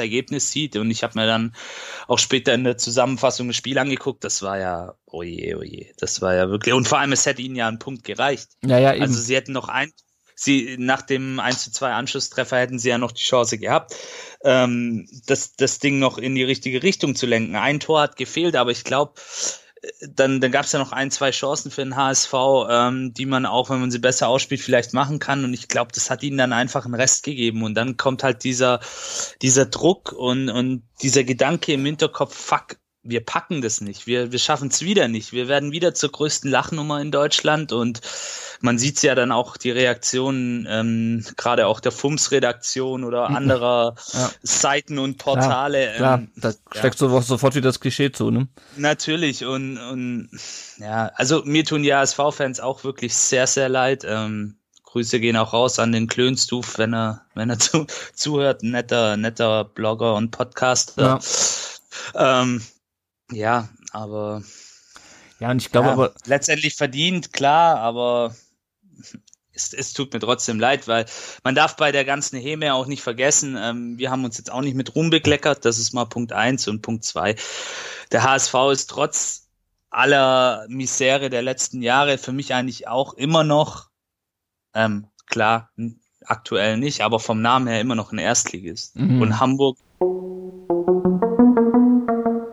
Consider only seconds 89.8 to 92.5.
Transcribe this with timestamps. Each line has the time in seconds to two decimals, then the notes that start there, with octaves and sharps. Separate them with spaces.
90.01 F#3
90.70 F3
90.88 F#3
91.05 F#3
91.22 A#3
91.39 B3
91.57 A#3
91.74 B3
92.08 A#3
92.26 A#3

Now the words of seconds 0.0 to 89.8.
Ergebnis sieht. Und ich habe mir dann auch später in der Zusammenfassung das Spiel angeguckt. Das war ja, oje, oje, das war ja wirklich. Und vor allem, es hätte ihnen ja ein Punkt gereicht. Ja, ja, eben. Also sie hätten noch ein, sie nach dem 1 zu 2 Anschlusstreffer hätten sie ja noch die Chance gehabt, ähm, das, das Ding noch in die richtige Richtung zu lenken. Ein Tor hat gefehlt, aber ich glaube, dann, dann gab es ja noch ein, zwei Chancen für den HSV, ähm, die man auch, wenn man sie besser ausspielt, vielleicht machen kann. Und ich glaube, das hat ihnen dann einfach einen Rest gegeben. Und dann kommt halt dieser, dieser Druck und, und dieser Gedanke im Hinterkopf, fuck, wir packen das nicht, wir, wir schaffen es wieder nicht, wir werden wieder zur größten Lachnummer in Deutschland und man sieht ja dann auch die Reaktionen, ähm, gerade auch der FUMS-Redaktion oder anderer Ja. Seiten und Portale. Klar, ähm, da steckt so, sofort wieder das Klischee zu, ne? Natürlich und, und ja, also mir tun die ASV-Fans auch wirklich sehr, sehr leid. Ähm, Grüße gehen auch raus an den Klönstuf, wenn er, wenn er zu, zuhört. Netter, netter Blogger und Podcaster. Ja, ähm, ja aber Ja, und ich glaube ja, aber, letztendlich verdient, klar, aber es, es tut mir trotzdem leid, weil man darf bei der ganzen Häme auch nicht vergessen, ähm, wir haben uns jetzt auch nicht mit Ruhm bekleckert, das ist mal Punkt eins und Punkt zwei. Der HSV ist trotz aller Misere der letzten Jahre für mich eigentlich auch immer noch, ähm, klar, aktuell nicht, aber vom Namen her immer noch ein Erstligist. Mhm. Und Hamburg